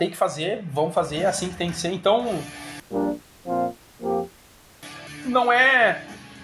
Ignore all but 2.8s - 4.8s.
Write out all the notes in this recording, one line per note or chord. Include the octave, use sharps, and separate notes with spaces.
A#1 A#2 G3 D4 A#4
A#2 F3 C4 F4
F2 F3 A#3 G4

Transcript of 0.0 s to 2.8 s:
tem que fazer, vão fazer, é assim que tem que ser. Então,